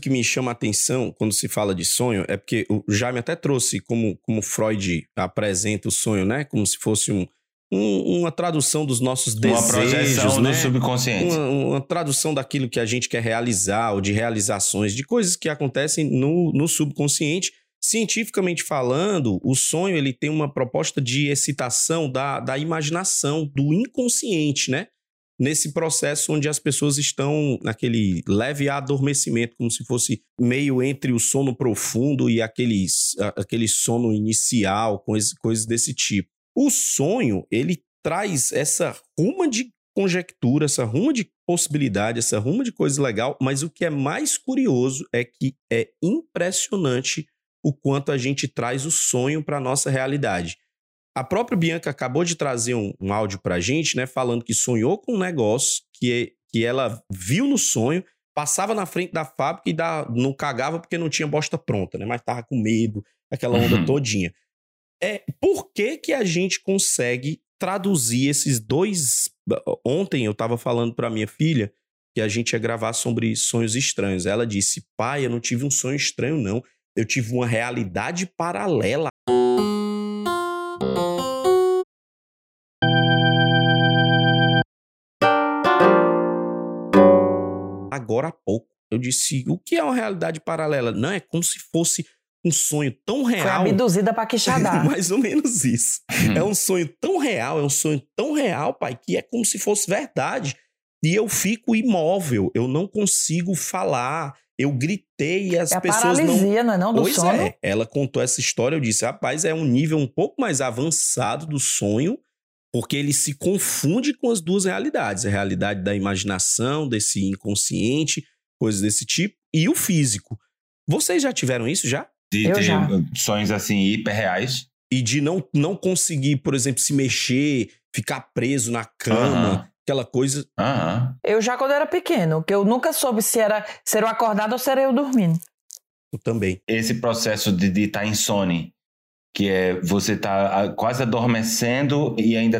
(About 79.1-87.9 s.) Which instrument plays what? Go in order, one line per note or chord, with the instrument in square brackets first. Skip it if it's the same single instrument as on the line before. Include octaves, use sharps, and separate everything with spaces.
[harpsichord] B2
G#3
F4
C2
F3
C4
F#4
[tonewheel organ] B2 E3 G5 G6
[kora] D4 A#4 G5
D4 F4 F#4
F3 G3 A#3
G2 F#3